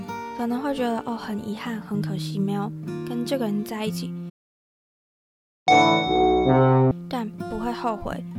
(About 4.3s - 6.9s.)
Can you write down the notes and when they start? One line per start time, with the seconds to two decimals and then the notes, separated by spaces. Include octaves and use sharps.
5.68 A2 D3 E3 F#5
6.06 B1
6.45 C3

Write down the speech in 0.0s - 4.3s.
可能会觉得哦，很遗憾，很可惜没有跟这个人在一起，